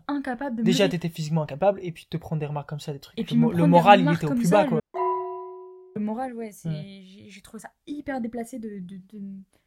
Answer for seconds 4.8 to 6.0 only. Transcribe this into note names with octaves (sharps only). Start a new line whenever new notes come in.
F#4 F5 F#5 B5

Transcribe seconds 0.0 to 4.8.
incapable de me Déjà, t'étais physiquement incapable, et puis te prendre des remarques comme ça, des trucs. Et le, puis le moral, il était au comme plus ça, bas, quoi.